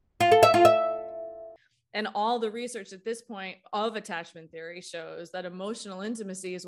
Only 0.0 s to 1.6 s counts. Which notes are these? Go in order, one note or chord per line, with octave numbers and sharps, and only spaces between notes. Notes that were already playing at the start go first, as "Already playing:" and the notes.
F4
A4
E5
F4
E5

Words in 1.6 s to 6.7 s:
And all the research at this point of attachment theory shows that emotional intimacy is